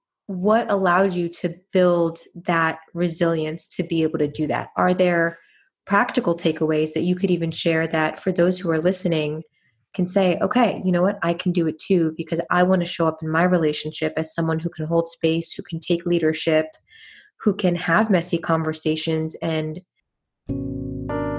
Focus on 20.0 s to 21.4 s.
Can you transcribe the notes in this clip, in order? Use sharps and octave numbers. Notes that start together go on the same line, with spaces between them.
G#1 B2 C#4
D4 A#4